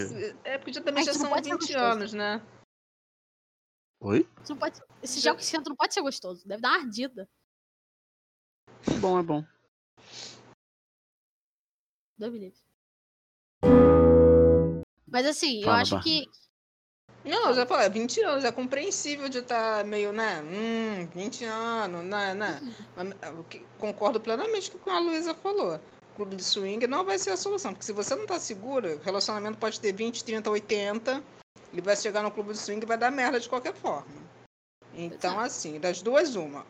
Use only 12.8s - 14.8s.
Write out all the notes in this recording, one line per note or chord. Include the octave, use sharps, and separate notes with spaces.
E2 E3 B3 C#4